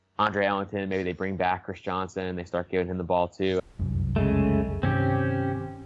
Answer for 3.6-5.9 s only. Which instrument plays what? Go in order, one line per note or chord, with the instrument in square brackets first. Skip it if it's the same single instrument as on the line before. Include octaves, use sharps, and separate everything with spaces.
[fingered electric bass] F1 C2 F#2
[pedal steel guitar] C#3 G#3 A3
[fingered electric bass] G2 C3 D#3 [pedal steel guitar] C4 C#4 G4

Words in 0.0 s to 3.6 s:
Andre Ellington, maybe they bring back Chris Johnson they start giving him the ball too.